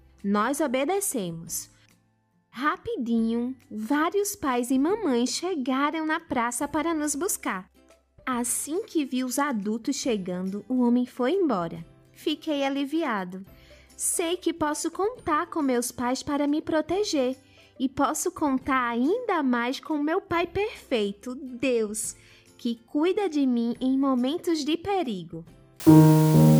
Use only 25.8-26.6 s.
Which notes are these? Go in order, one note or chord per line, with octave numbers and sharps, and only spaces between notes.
D#3
D#2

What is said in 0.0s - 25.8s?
Nós obedecemos. Rapidinho, vários pais e mamães chegaram na praça para nos buscar. Assim que vi os adultos chegando, o homem foi embora. Fiquei aliviado. Sei que posso contar com meus pais para me proteger e posso contar ainda mais com meu Pai perfeito, Deus, que cuida de mim em momentos de perigo.